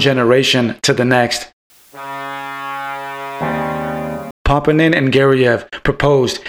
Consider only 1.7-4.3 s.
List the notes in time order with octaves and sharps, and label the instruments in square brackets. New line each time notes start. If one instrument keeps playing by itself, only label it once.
[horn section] C#3
[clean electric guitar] D#2 G3 C4